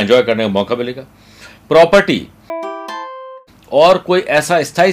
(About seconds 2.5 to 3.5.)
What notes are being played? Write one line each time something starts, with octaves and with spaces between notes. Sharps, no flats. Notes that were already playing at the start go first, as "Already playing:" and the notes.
Already playing: E4
G4
C5 A5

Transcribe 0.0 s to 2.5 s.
एंजॉय करने का मौका मिलेगा। प्रॉपर्टी